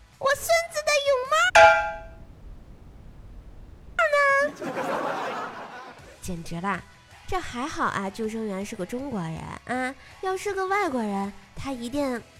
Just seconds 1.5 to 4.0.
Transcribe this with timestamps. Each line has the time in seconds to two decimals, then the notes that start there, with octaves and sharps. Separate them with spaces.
1.55 E5 G#5 F6 G6 D7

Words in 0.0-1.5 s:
我孙子的泳帽